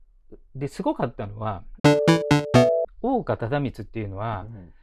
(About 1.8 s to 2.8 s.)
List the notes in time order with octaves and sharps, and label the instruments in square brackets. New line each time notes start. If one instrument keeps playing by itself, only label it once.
[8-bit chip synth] D3 D4 [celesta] A4 D5
[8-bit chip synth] E3 E4
D3 D4
[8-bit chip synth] B2 B3 [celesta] B4 E5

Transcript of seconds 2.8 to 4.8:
大岡忠光っていうのは、